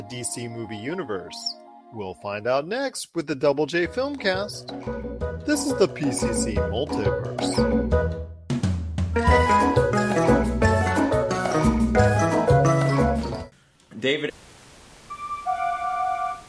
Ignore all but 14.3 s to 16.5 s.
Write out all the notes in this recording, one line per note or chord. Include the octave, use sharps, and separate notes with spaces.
D6
F5 F#5 D6